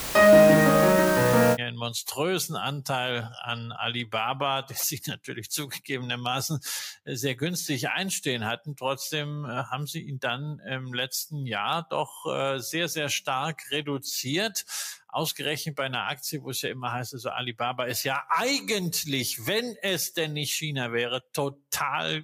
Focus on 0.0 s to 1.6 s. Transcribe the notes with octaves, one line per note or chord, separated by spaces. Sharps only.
G#3 D#5
D#3
D#3
C#4
F#3
D#4
B2
A#3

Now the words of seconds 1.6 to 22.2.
ja einen monströsen Anteil an Alibaba, der sich natürlich zugegebenermaßen sehr günstig einstehen hatten. Trotzdem äh, haben sie ihn dann im letzten Jahr doch äh, sehr, sehr stark reduziert ausgerechnet bei einer Aktie, wo es ja immer heißt, also Alibaba ist ja eigentlich, wenn es denn nicht China wäre, total